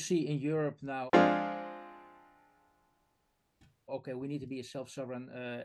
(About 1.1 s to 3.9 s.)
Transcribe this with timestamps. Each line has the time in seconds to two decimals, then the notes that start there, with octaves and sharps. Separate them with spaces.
1.13 F3 G#3 C4 D4 F4 G#4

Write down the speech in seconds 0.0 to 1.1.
see in Europe now.